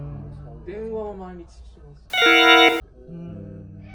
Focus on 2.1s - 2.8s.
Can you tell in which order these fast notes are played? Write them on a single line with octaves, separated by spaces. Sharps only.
F#5 F5 A#4 E4